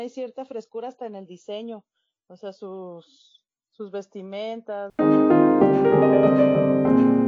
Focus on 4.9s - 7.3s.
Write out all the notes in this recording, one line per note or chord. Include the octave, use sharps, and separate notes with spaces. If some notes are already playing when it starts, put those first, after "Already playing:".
D#3 G#3 C4 D#4
D#3 G#3 C4 F4
D3 G3 C4 G4
A#4
D3 G3 C4 G#4
D#5
D5
D3 G3 C4 D#5
D5
D3 G3 C4
A#2 G#3 C4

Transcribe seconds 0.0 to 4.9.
hay cierta frescura hasta en el diseño. O sea, sus, sus vestimentas,